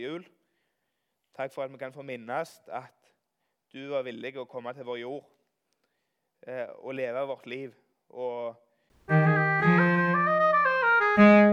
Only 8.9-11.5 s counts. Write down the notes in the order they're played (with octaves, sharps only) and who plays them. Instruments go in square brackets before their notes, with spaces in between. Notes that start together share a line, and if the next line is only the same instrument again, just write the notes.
[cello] D#3 [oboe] G4
[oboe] G#4
G4
[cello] F3 [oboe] G#4
[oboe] C5
C5
D5
D#5
D#5
D5
C5
A#4
G#4
[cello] G#3 [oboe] G#4